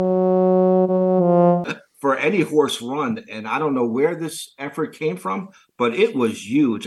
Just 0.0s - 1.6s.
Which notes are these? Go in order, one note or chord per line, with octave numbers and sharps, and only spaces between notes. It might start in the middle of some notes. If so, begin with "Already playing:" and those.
Already playing: F#3
F#3
F3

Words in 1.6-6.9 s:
for any horse run, and I don't know where this effort came from, but it was huge.